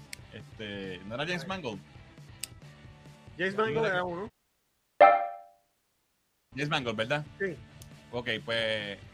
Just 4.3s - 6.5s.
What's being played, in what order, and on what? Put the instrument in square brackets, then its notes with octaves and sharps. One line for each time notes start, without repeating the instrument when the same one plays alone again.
[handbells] D5 F5 G5 E6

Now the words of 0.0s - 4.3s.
Este, ¿No era James Mangold? James Mangold era uno.